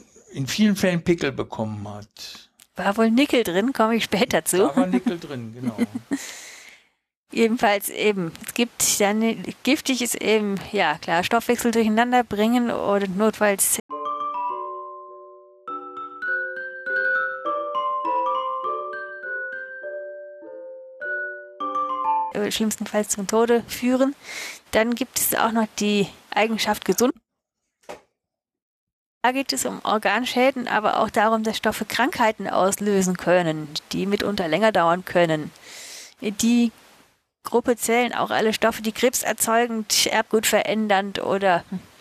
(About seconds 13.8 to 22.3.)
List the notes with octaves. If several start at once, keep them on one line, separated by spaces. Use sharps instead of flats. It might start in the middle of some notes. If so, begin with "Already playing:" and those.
D4 A4 D5 C6
D6
D6
B5
F#4 B4 D5 C6
F#4 B4 D5
D4 F#4 B4 E6
E6
F#6
F#4 C5 G6
G6
G4 C5 F#6
G6
F#6
E6
E4 B4 D5 D6
C6
E4 A4 C5 B5
D6
C6
F#4 A4 D5 D6
G6
G4 C5 F#6
G6
F#4 A4 D5
E4 A4 C5
F#4 B4 D5 F#6
D4 G4 C5 D6
D6
C6
A5